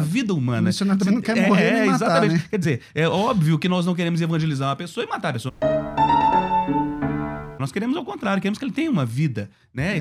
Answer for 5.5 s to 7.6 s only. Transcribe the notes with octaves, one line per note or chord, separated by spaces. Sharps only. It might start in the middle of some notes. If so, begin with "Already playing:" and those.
D2 D#5
D2 A5
A#5
A5
F#3 A5
D3
D2